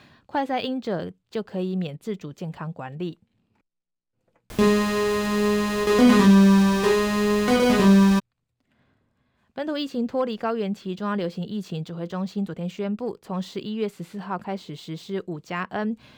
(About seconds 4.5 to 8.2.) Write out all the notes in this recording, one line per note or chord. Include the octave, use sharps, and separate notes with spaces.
G#3
G#3
B3
G#3
G3
G#3
B3
B3
G#3
G3